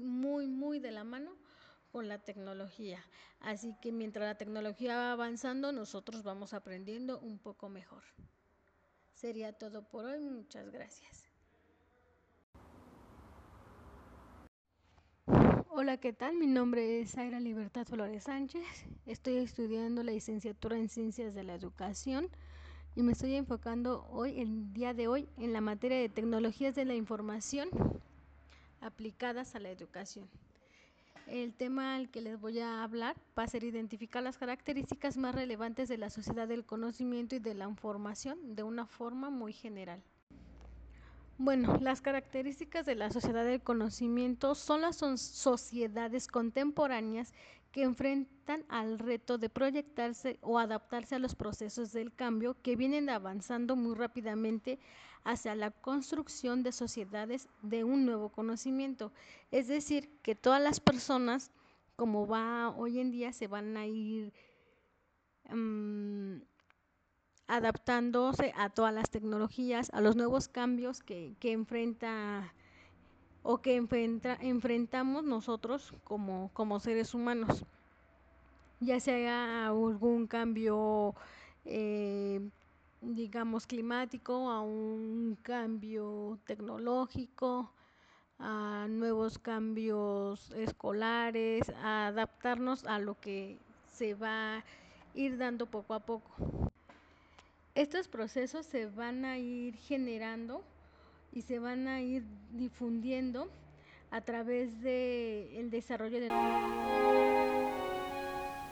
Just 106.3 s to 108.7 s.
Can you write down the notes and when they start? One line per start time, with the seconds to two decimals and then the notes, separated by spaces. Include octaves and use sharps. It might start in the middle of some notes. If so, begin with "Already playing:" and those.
Already playing: A#3 F4 G#4 G#5
106.84 C4 D#4 G#4 G#5
107.27 G#5
107.68 C#4 F#4 F#5
108.10 G#5